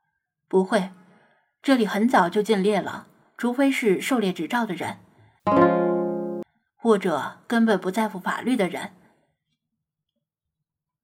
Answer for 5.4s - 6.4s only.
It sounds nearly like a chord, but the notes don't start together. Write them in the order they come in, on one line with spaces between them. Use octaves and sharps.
G#3 C#4 F3 F4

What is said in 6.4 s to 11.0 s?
或者根本不在乎法律的人，